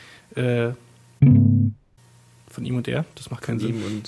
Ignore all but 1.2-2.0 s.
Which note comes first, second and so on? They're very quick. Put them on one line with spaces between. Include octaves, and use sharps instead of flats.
C#3 B3 G#2 A3